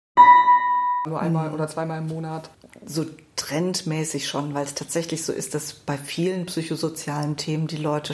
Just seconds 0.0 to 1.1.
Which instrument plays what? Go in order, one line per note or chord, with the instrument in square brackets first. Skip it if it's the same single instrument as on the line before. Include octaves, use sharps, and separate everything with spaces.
[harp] B5 A#6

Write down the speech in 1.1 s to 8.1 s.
nur einmal mhm. oder zweimal im Monat. So trendmäßig schon, weil es tatsächlich so ist, dass bei vielen psychosozialen Themen die Leute